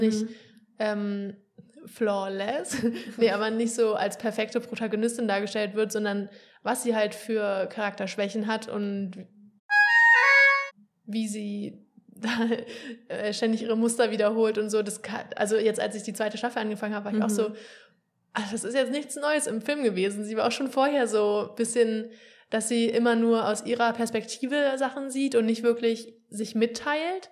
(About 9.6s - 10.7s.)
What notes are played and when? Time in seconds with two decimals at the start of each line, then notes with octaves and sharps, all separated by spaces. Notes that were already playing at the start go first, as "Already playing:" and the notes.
9.71 G#5
9.88 A#5
10.15 B4
10.23 C#5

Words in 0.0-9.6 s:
nicht ähm, flawless, nee, aber nicht so als perfekte Protagonistin dargestellt wird, sondern was sie halt für Charakterschwächen hat und